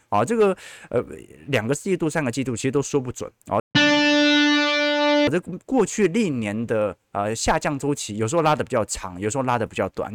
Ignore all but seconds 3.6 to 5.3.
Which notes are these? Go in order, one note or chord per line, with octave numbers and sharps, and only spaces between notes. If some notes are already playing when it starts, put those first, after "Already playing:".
D4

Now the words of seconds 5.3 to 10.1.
这过去历年的呃下降周期，有时候拉得比较长，有时候拉得比较短。